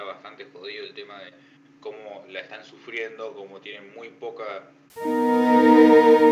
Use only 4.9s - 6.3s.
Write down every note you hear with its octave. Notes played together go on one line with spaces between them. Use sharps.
B3 D#4 A#4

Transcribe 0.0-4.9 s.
bastante jodido el tema de cómo la están sufriendo, cómo tienen muy poca